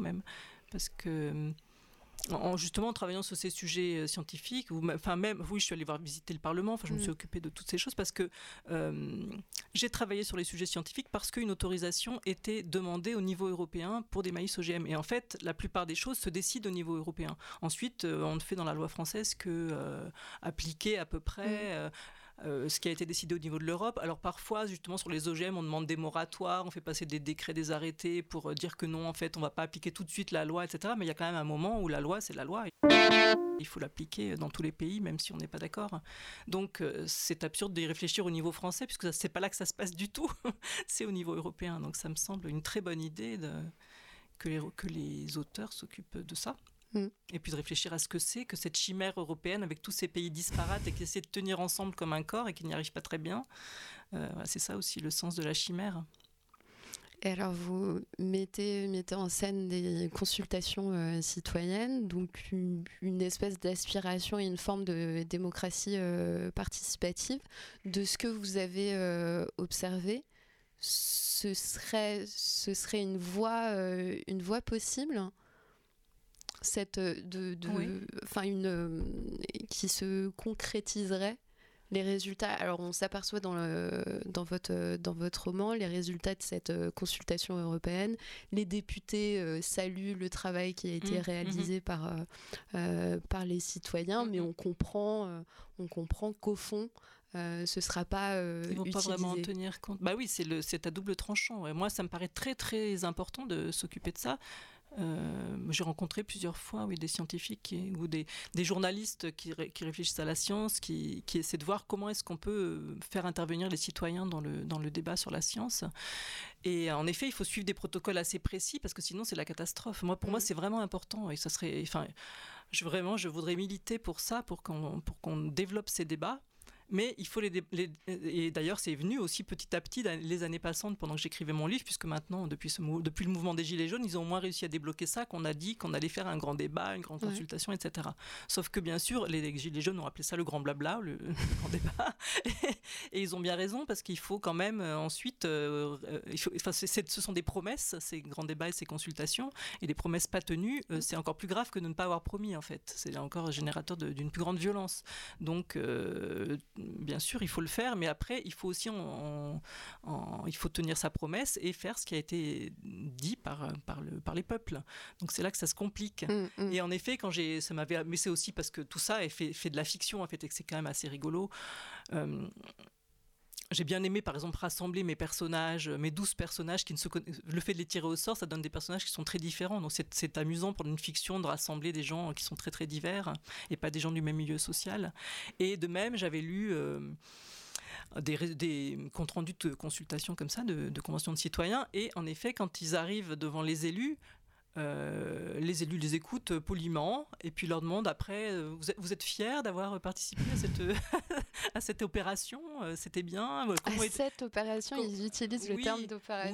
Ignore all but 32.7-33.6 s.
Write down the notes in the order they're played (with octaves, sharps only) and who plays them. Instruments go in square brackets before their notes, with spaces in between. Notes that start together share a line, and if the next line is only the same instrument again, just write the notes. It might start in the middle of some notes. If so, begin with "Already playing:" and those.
[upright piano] D4
[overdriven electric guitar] A3 [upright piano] F4
[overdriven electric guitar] A3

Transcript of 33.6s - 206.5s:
il faut l'appliquer dans tous les pays, même si on n'est pas d'accord. Donc euh, c'est absurde d'y réfléchir au niveau français, puisque c'est pas là que ça se passe du tout, c'est au niveau européen. Donc ça me semble une très bonne idée que les auteurs s'occupent de ça. Mm. Et puis de réfléchir à ce que c'est que cette chimère européenne avec tous ces pays disparates et qui essaient de tenir ensemble comme un corps et qui n'y arrivent pas très bien. Euh, c'est ça aussi le sens de la chimère. Et alors vous mettez, mettez en scène des consultations euh, citoyennes, donc une, espèce d'aspiration et une forme de démocratie euh, participative. De ce que vous avez observé, ce serait, ce serait une voie, une voie possible? Cette euh, de, enfin une euh, qui se concrétiserait les résultats. Alors on s'aperçoit dans, le, dans, votre, dans votre roman les résultats de cette euh, consultation européenne. Les députés saluent le travail qui a été mmh, réalisé mmh. par, par les citoyens, mais mmh. on comprend, on comprend qu'au fond, ce ne sera pas. Ils vont pas vraiment en tenir compte. Bah oui, c'est à double tranchant. Moi, ça me paraît très très important de s'occuper de ça. Euh, j'ai rencontré plusieurs fois oui, des scientifiques ou des, des journalistes qui, qui, réfléchissent à la science, qui, qui essaient de voir comment est-ce qu'on peut faire intervenir les citoyens dans le, dans le débat sur la science. Et en effet, il faut suivre des protocoles assez précis parce que sinon c'est la catastrophe. Moi, pour moi, mm. c'est vraiment important et ça serait, enfin, je, vraiment, je voudrais militer pour ça, pour qu'on, pour qu'on développe ces débats mais il faut les, et d'ailleurs c'est venu aussi petit à petit les années passantes pendant que j'écrivais mon livre puisque maintenant depuis ce depuis le mouvement des gilets jaunes ils ont au moins réussi à débloquer ça qu'on a dit qu'on allait faire un grand débat une grande consultation etc sauf que bien sûr les gilets jaunes ont appelé ça le grand blabla le, grand débat. Et, ils ont bien raison parce qu'il faut quand même euh, ensuite euh, euh, il faut, enfin, ce sont des promesses ces grands débats et ces consultations. Et des promesses pas tenues c'est encore plus grave que de ne pas avoir promis en fait. C'est encore générateur d'une plus grande violence. Donc bien sûr, il faut le faire, mais après, il faut aussi il faut tenir sa promesse et faire ce qui a été dit par, par, le, par les peuples. Donc c'est là que ça se complique. Mm, mm. Et en effet, quand j'ai, ça m'avait, mais c'est aussi parce que tout ça est fait, fait de la fiction en fait et que c'est quand même assez rigolo. Euh, j'ai bien aimé, par exemple, rassembler mes personnages, mes douze personnages qui ne se Le fait de les tirer au sort, ça donne des personnages qui sont très différents. Donc c'est amusant pour une fiction de rassembler des gens qui sont très très divers et pas des gens du même milieu social. Et de même, j'avais lu. Euh, des, des, comptes rendus de consultation comme ça, de, de conventions de citoyens. Et en effet, quand ils arrivent devant les élus, euh, les élus les écoutent poliment et puis leur demandent après euh, vous êtes, vous êtes fiers d'avoir participé à cette, à cette opération euh, C'était bien comment À cette opération, ils utilisent le terme d'opération.